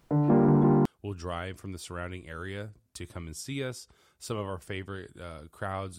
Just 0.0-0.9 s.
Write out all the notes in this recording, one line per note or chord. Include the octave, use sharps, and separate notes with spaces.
D3
G3 A#3 F4
D3
G3 A#3 F4